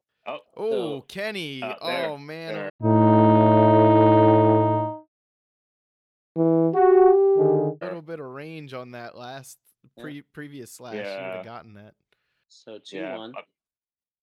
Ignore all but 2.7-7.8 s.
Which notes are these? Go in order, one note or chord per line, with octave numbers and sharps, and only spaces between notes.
A2 D#4
E3
F#4 G4
D3 D#3 G#4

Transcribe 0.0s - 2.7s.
oh, oh, So- Kenny! Uh, there, oh man, there.